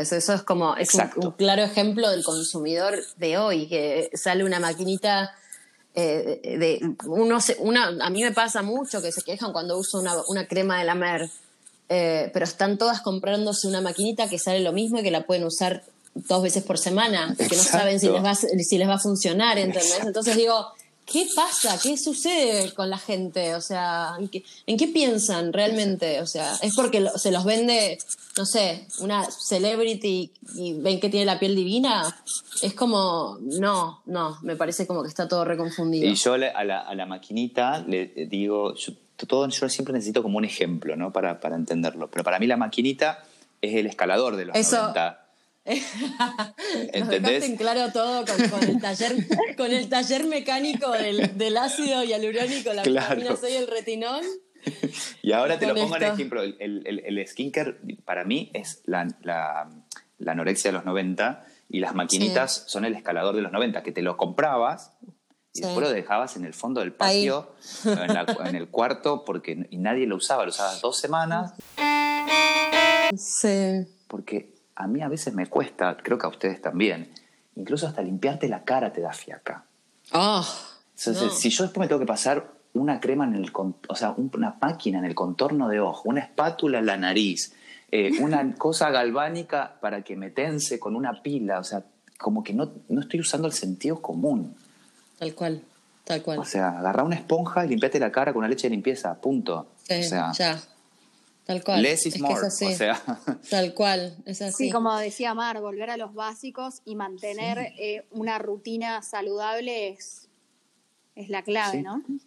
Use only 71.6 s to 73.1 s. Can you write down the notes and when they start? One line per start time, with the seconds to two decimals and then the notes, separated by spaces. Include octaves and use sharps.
71.77 D4
72.27 D#4 D6
72.72 D#4 E4